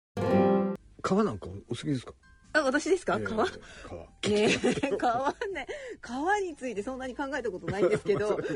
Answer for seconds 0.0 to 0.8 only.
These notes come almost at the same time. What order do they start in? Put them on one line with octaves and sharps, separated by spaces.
A#3 F3 C4 G3